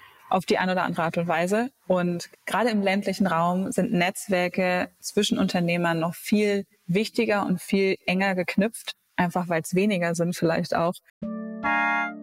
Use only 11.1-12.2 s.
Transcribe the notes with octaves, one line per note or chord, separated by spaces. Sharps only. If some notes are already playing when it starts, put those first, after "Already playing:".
F#3 A3 D5
D4 D#5 F5 G#5 A#5 C#6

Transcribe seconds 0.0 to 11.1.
auf die eine oder andere Art und Weise. Und gerade im ländlichen Raum sind Netzwerke zwischen Unternehmern noch viel wichtiger und viel enger geknüpft, einfach weil es weniger sind vielleicht auch